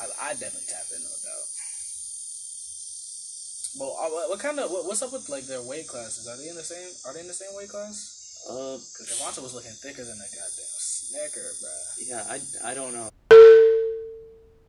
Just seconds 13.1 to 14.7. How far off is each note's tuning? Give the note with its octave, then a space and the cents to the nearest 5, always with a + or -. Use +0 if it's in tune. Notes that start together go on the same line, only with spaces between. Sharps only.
A4 +35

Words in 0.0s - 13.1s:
I I definitely tap in, no doubt. Well, uh, what, what kind of what, what's up with like their weight classes? Are they in the same? Are they in the same weight class? Uh, Because Devonta was looking thicker than a goddamn snicker, bruh. yeah, I, I don't know.